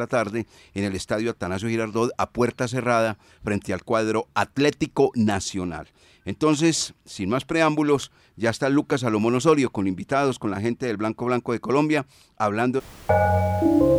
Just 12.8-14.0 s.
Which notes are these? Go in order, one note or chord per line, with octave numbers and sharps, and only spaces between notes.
F#2 C5 D#5 G#5
D4 E4
C#2 C5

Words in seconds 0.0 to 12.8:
la tarde en el estadio Atanasio Girardot a puerta cerrada frente al cuadro Atlético Nacional. Entonces, sin más preámbulos, ya está Lucas Salomón Osorio con invitados, con la gente del Blanco Blanco de Colombia, hablando